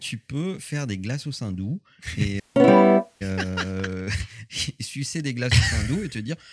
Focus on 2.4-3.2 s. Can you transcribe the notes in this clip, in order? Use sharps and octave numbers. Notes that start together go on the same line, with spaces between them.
G3 B3 C#4 E4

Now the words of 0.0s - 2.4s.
tu peux faire des glaces au sein doux et